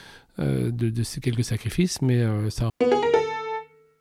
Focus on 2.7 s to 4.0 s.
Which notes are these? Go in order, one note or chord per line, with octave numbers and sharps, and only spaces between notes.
B3
G#4
A#4
A4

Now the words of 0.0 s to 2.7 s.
euh, de, ces quelques sacrifices, mais euh,